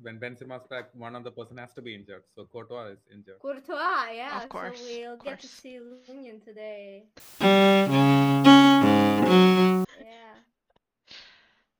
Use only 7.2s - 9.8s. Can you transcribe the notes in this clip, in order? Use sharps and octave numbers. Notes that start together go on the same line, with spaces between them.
G3
C#3
C#4
G#2
F#3